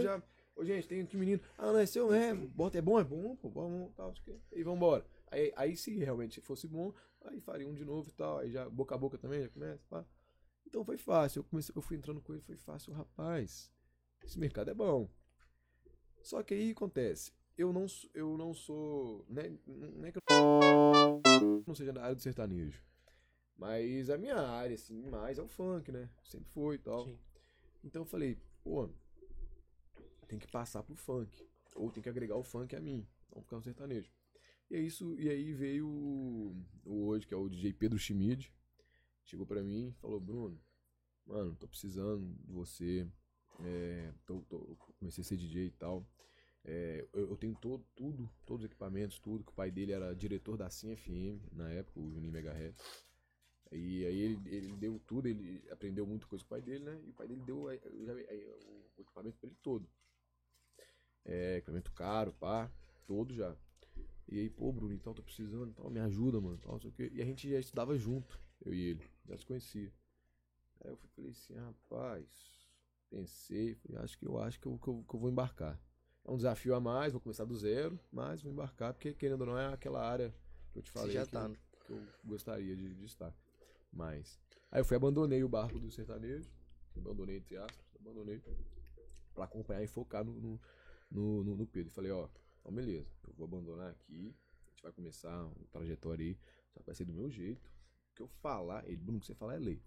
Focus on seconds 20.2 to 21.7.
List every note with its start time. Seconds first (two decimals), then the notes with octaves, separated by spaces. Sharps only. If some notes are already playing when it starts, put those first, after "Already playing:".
20.29 D3 B4
20.61 C#5
20.93 D5
21.25 C3 E5
21.40 G#2